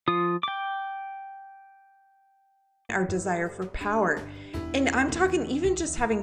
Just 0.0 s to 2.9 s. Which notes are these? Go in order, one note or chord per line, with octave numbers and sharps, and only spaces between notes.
F3 F4 D#6
G5 D6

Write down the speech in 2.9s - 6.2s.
our desire for power? And I'm talking even just having